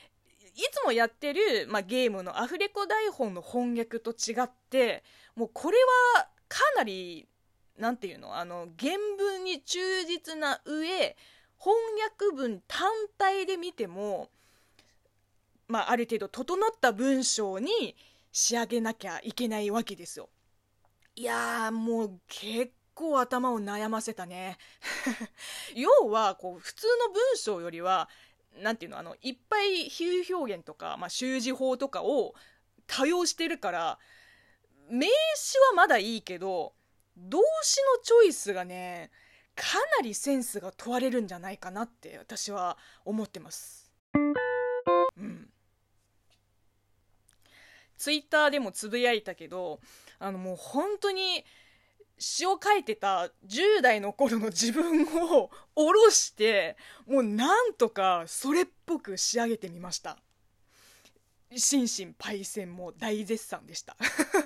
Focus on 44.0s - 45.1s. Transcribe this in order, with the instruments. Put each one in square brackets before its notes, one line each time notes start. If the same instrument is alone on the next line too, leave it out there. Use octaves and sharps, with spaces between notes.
[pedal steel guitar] D4
B4 A5
[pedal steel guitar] F4 [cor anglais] C5